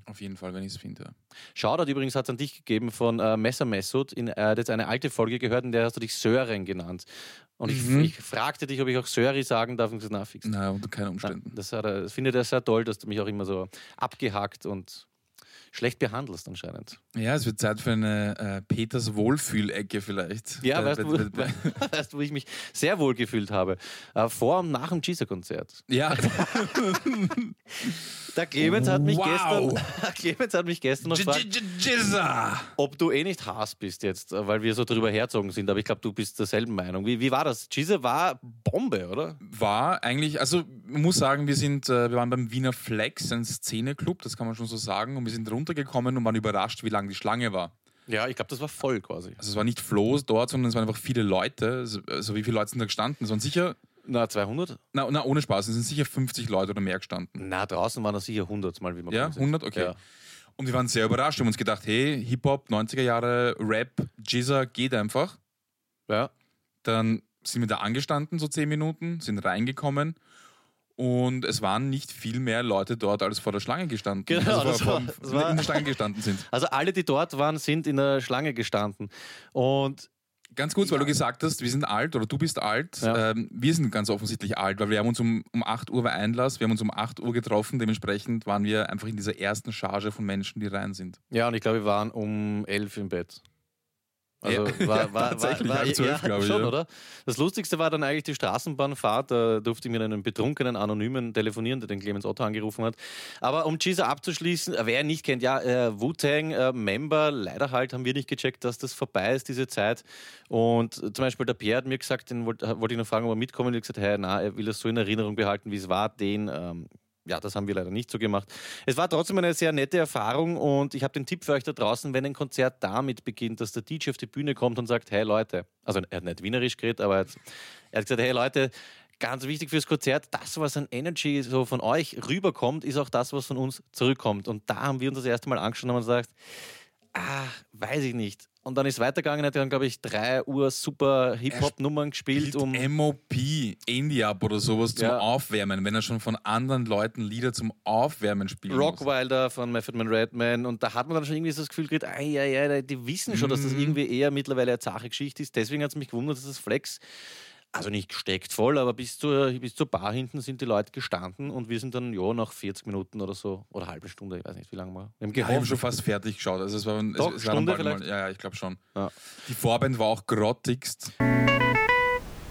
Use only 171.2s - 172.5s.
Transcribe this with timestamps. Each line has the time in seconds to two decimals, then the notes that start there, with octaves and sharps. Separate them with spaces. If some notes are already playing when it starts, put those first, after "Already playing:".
Already playing: B2 A3 C#4
171.48 C#5
171.60 B4
171.75 A4
171.89 B4